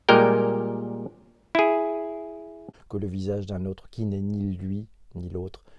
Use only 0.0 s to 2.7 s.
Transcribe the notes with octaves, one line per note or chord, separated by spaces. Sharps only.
A#2 G3 G#3 A#4 G5
E4 G#4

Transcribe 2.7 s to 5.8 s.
que le visage d'un autre qui n'est ni lui ni l'autre.